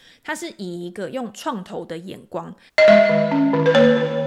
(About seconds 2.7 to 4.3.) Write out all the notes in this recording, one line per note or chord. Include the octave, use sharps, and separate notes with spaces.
D#5
G#3 E5
D#3
C#4
D#3
B4
A#3 C#5
D#3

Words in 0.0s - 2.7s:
它是以一个用创投的眼光